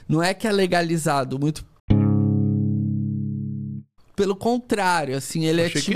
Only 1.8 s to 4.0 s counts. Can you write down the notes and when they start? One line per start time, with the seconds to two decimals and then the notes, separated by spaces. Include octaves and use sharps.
1.90 G#2 C#3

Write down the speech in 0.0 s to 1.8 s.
Não é que é legalizado, muito